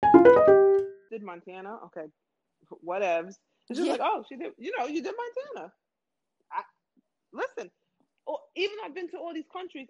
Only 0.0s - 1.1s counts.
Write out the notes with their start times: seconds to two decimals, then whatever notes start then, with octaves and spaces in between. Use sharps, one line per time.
0.03 G#5
0.14 F4
0.25 B4
0.36 D#5
0.47 G4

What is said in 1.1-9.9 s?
did Montana, okay, whatevs." It's just yeah. like, "Oh, she did," you know, you did Montana. I listen. Or even I've been to all these countries.